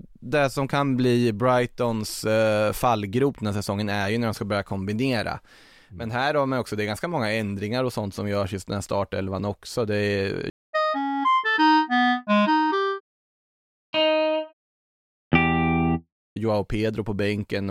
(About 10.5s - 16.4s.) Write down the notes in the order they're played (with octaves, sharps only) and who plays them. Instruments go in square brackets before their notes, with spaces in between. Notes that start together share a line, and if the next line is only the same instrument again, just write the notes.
[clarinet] D#5
C#4
C6
A4
D#4
B3
G#3
D#4
G4
[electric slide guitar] D#4
E2 G4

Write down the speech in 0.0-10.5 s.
det som kan bli Brightons uh, fallgrop den här säsongen är ju när de ska börja kombinera. Mm. Men här har man också, det är ganska många ändringar och sånt som görs i den här startelvan också. Det är